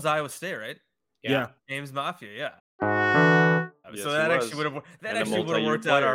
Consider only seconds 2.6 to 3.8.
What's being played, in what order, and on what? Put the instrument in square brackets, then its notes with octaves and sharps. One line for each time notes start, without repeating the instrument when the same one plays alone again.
[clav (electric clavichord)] G#2 [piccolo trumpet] F#4
[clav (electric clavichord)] D3 E5 [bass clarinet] E3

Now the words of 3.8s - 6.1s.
Yes, so that actually would have that And actually would have multi-year worked out all